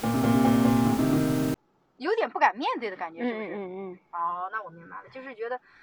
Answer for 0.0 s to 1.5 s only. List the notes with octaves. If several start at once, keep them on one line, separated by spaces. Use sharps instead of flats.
A#2
C3
A#2
C3
A#2
C3
A#2
A2 C3
C3 D#3
C3 D#3